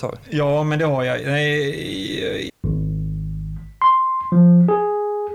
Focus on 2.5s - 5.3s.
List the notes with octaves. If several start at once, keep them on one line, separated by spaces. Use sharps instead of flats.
G#1
C6
F3
G#4